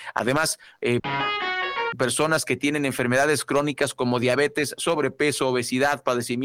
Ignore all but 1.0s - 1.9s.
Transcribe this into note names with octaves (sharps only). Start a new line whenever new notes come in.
C#3
G#4
F#4
C#5
A#4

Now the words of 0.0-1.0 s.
Además, eh,